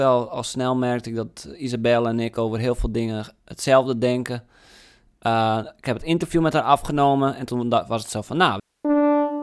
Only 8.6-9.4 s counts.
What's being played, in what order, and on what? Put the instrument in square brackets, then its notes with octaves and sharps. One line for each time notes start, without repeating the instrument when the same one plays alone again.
[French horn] D4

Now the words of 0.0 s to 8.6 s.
Al, al snel merkte ik dat Isabelle en ik over heel veel dingen hetzelfde denken. Uh, ik heb het interview met haar afgenomen en toen was het zo van, nou